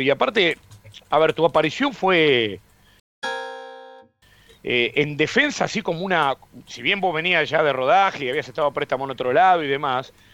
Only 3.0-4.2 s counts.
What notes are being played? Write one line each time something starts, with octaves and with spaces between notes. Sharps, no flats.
C4 A#4 G#5